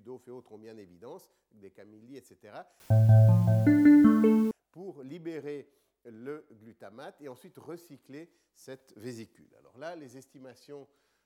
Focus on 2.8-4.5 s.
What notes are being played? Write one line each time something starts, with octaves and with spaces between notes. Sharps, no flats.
A2
A2
F3
A2
D4
D4
A3
A4